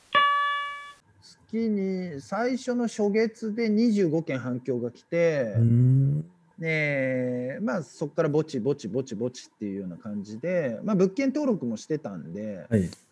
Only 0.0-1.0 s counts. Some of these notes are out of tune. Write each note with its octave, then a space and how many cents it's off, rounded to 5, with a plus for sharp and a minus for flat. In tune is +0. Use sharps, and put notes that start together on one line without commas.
D5 -40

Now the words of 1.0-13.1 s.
月に最初の初月で25件反響が来て、うん。でまあそこからぼちぼちぼちぼちっていうような感じで、まあ、物件登録もしてたんで、はい。